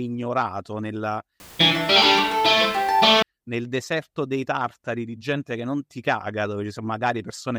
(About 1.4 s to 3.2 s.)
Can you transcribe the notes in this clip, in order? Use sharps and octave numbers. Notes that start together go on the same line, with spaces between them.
E3 D4
E5
G3 G4
A3
G3 D4
A3
A4
A3 E4
C5
G4
A5
A3 D5